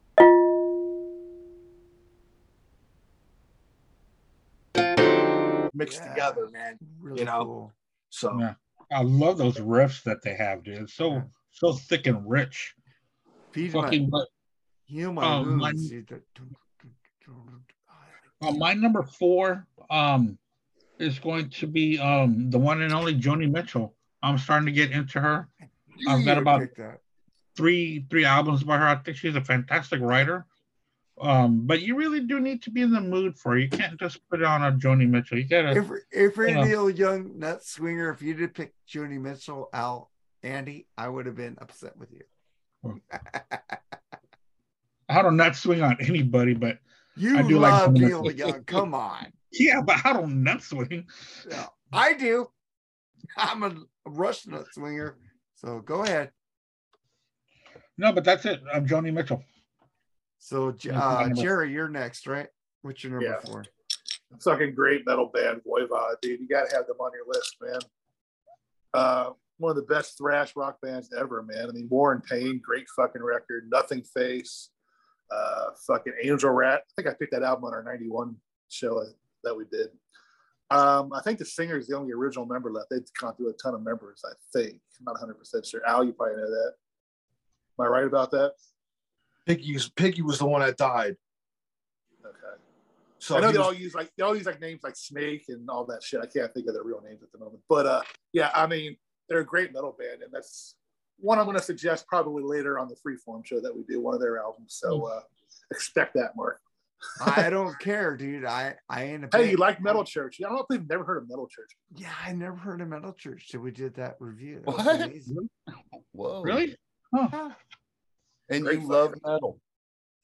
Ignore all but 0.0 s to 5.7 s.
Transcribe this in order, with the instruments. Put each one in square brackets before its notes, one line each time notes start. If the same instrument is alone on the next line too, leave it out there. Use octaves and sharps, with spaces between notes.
[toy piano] F4 D#5
[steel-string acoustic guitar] F3 F4
D3 F3 F#3 C4 D#4 G4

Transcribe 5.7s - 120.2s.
mixed Yeah. together, man. really you know, cool. So Yeah. I love those riffs that they have, dude. It's so Yeah. so thick and rich. Feed my, Fucking but heal my uh, my number four um is going to be um the one and only Joni Mitchell. I'm starting to get into her. I've got about three three albums by her. I think she's a fantastic writer. Um, but you really do need to be in the mood for it. You can't just put on a Joni Mitchell. You gotta If if you're Yeah. Neil Young nut swinger, if you did pick Joni Mitchell out, Andy, I would have been upset with you. I don't not swing on anybody, but You I do like love Joni Neil Young. Come on. yeah, but I don't nut swing. Yeah, I do. I'm a rush nut swinger. So go ahead. No, but that's it. I'm Joni Mitchell. So J- That's my uh, Jerry, you're next, right? What's your number Yeah. four? fucking great metal band, Voivod, dude. You got to have them on your list, man. Uh, one of the best thrash rock bands ever, man. I mean, War and Pain, great fucking record. Nothing Face, uh, fucking Angel Rat. I think I picked that album on our 91 show that we did. Um, I think the singer is the only original member left. They've gone through a ton of members, I think. I'm not 100% sure. Al, you probably know that. Am I right about that? Piggy's Piggy was the one that died. Okay. So I know they was- all use like they all use like names like Snake and all that shit. I can't think of their real names at the moment. But uh yeah, I mean they're a great metal band, and that's one I'm gonna suggest probably later on the freeform show that we do, one of their albums. So uh expect that, Marc. I don't care, dude. I I ain't a Hey, you like Metal Church? I don't know if you've never heard of Metal Church. Yeah, I never heard of Metal Church till we did that review. That What? amazing. Whoa. Really? Yeah, And Great you love fucking- metal.